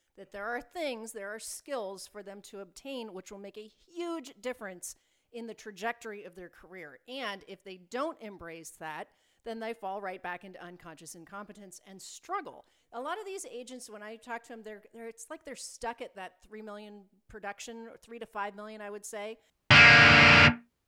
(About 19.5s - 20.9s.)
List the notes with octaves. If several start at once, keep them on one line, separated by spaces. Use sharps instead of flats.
D3 A#3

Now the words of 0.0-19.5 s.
that there are things, there are skills for them to obtain, which will make a huge difference in the trajectory of their career. And if they don't embrace that, then they fall right back into unconscious incompetence and struggle. A lot of these agents, when I talk to them, they're, they're it's like they're stuck at that three million production, or three to five million, I would say.